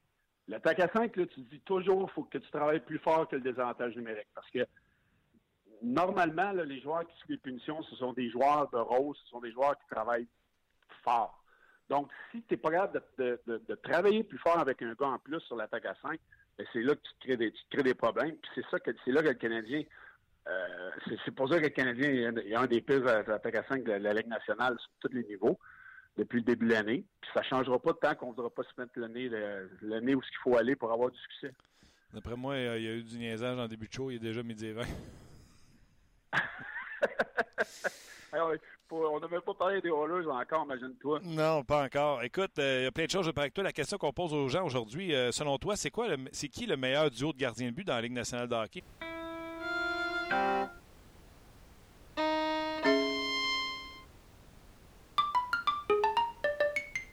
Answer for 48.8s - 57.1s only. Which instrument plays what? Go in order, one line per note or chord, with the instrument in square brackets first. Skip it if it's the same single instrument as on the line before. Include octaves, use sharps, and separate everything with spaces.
[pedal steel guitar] E4
[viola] F4 F5
[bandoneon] G3 C4 [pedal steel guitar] F#4 G4 G6
[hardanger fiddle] D#4
[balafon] C#4 G#4 E5 [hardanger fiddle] C6
[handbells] D6
B5
F6
D6
G#4
A5
A#5
D5
D5
C#7
C7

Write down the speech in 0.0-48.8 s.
L'attaque à 5, là, tu dis toujours faut que tu travailles plus fort que le désavantage numérique. Parce que normalement, les joueurs qui suivent les punitions, ce sont des joueurs de rose, ce sont des joueurs qui travaillent fort. Donc, si tu n'es pas capable de, de, travailler plus fort avec un gars en plus sur l'attaque à 5, ben, c'est là que tu te crées des, tu crées des problèmes. Puis c'est ça que c'est là que le Canadien euh, c'est pour ça que le Canadien est un des pires attaques à 5 de la Ligue nationale sur tous les niveaux depuis le début de l'année. Puis ça ne changera pas de temps qu'on ne voudra pas se mettre le nez, le, nez où il faut aller pour avoir du succès. D'après moi, euh, il y a eu du niaisage en début de show, il est déjà midi 20. Ah on n'a même pas parlé des Oilers encore, imagine-toi. Non, pas encore. Écoute, il y a plein de choses à avec toi. La question qu'on pose aux gens aujourd'hui, euh, selon toi, c'est quoi, c'est qui le meilleur duo de gardien de but dans la Ligue nationale de hockey?